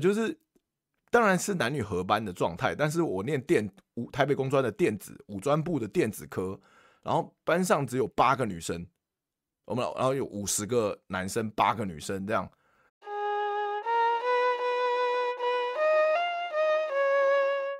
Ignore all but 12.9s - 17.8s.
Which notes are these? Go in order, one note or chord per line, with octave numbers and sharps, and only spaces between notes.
G#4
A#4
B4
B4
B4
D#5
F5
D#5
C#5